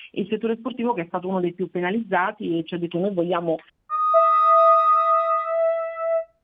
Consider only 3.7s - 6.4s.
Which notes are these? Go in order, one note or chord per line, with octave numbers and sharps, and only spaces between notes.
D#6
E5